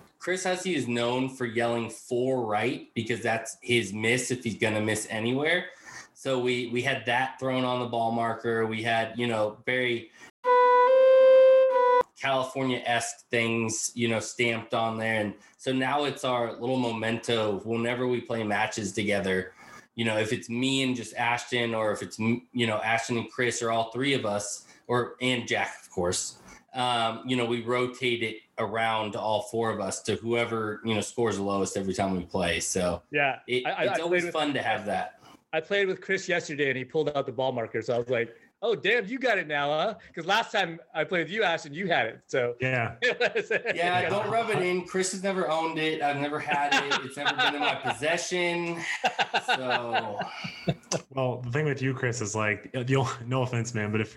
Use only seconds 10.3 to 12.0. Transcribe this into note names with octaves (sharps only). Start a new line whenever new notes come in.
B4
C5
B4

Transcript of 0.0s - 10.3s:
Chris Hussey is known for yelling four right because that's his miss if he's going to miss anywhere. So we we had that thrown on the ball marker. We had you know very